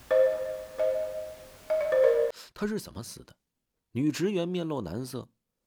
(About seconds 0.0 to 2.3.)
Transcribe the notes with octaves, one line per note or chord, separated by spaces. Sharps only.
C5 D#5
C5 D#5
D#5
D5
C5
A#4 D5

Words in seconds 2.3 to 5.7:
：“他是怎么死的？”女职员面露难色，